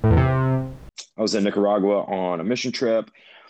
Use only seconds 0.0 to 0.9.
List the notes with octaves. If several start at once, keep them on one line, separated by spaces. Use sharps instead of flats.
A2
E2
C3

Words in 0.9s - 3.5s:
I was in Nicaragua on a mission trip,